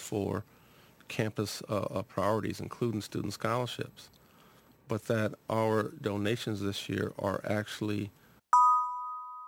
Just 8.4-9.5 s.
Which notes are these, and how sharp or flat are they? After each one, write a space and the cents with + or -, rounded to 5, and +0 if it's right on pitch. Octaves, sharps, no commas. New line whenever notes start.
B5 +0 D#6 +5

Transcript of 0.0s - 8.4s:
for campus uh, uh, priorities, including student scholarships. But that our donations this year are actually